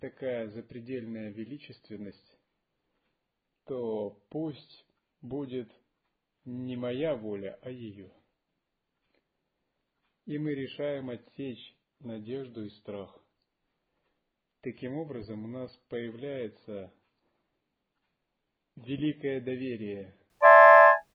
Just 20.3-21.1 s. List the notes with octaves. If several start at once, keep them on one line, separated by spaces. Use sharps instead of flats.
D5 E5 G#5 A5 C6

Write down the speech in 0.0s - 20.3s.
такая запредельная величественность, то пусть будет не моя воля, а ее. И мы решаем отсечь надежду и страх. Таким образом, у нас появляется великое доверие